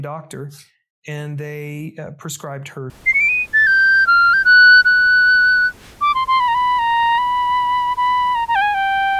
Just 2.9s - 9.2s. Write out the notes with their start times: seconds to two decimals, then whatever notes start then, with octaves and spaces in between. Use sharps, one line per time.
3.06 C7
3.14 C#7
3.20 D7
3.29 D#7
3.54 A6
3.67 G6
4.07 F6
4.33 G6
4.45 F#6
4.85 F#6
6.01 D6
6.15 C6
6.28 C6
6.40 B5
6.48 A#5
6.54 B5
6.79 A#5
7.18 B5
7.97 B5
8.35 A#5
8.48 A#5
8.55 G5
8.61 G#5
8.74 G5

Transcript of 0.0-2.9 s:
doctor, and they uh, prescribed her